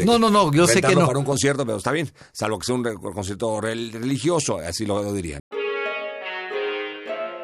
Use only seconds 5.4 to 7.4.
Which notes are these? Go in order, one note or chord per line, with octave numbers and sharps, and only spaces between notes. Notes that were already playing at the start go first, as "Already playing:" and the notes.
C#4 G#4 A#4
D#5
F#3
D#3 G#4 B4 C5
F3 C5 C#5 E5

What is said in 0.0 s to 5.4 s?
no, no, no, yo sé que no. para un concierto, pero está bien, salvo que sea un concierto religioso, así lo diría,